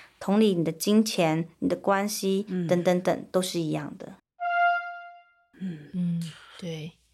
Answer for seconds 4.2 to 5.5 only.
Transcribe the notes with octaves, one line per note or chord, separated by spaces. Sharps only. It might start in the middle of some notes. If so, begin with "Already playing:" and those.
F5